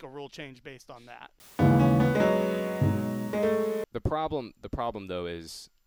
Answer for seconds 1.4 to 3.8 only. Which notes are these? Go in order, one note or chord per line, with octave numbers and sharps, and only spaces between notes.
D#2 C#3 E3 G#3 B3
C#4
B3
G#3
F#3
B2 G#3 D#4
G#3
A3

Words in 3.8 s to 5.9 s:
the problem. The problem though is,